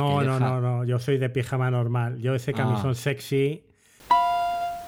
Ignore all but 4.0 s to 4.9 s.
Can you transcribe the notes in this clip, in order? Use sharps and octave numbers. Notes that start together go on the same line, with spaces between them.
F5 B5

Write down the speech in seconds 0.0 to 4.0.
No, no, deja- no, no, yo soy de pijama normal. Yo ese camisón Ah. sexy